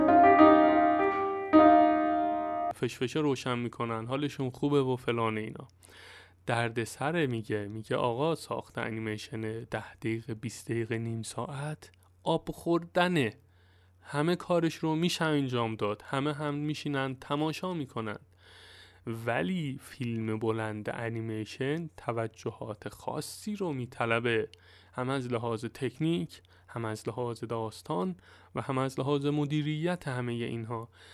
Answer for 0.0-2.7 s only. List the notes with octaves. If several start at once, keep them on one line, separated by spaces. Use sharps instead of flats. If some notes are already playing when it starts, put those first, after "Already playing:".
Already playing: C#4 D#4
F4
G4
D#4
F4
G4
D#4
F4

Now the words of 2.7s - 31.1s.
فشفشه روشن می‌کنن. حالشون خوبه و فلان اینا. دردسر میگه. میگه آقا ساخت انیمیشن ده دقیقه 20 دقیقه نیم ساعت. آب خوردنه. همه کارش رو میشه انجام داد. همه هم میشینن تماشا می‌کنن. ولی فیلم بلند انیمیشن توجهات خاصی رو میطلبه. هم از لحاظ تکنیک هم از لحاظ داستان و هم از لحاظ مدیریت همه اینها.